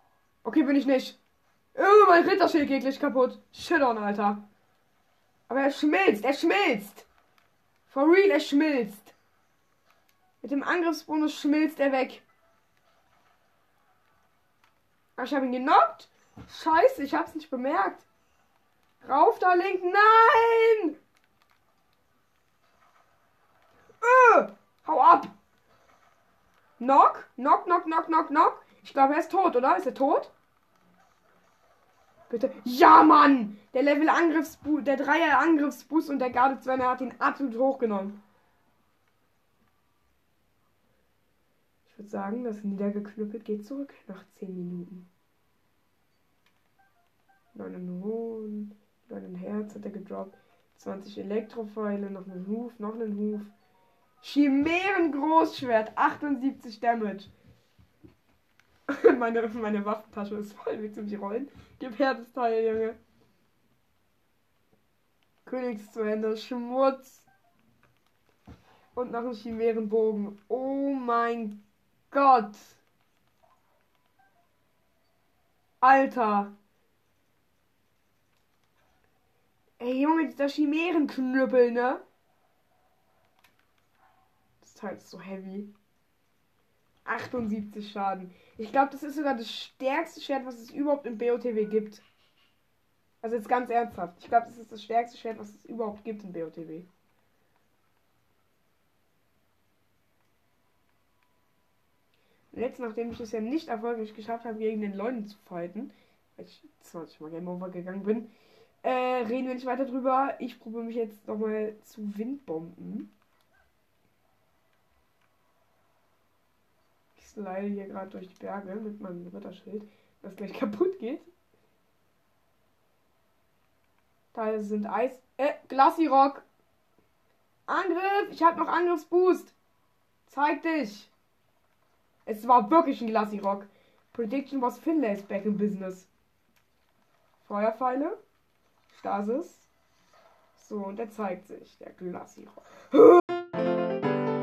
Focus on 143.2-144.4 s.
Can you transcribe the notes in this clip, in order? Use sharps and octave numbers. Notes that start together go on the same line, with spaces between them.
F4
F3 A3 C4 E4
F4
F4
G4
D3 G3 B3 D4 G#4
A4